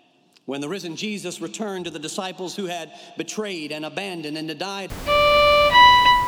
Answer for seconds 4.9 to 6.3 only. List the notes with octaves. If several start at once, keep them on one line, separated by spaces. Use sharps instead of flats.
D5
B5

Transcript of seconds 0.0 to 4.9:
when the risen Jesus returned to the disciples who had betrayed and abandoned and denied